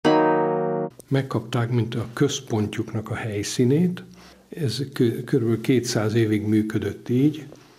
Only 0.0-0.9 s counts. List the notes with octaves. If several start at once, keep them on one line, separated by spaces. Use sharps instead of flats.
D#3 F#3 A#3 D#4 B5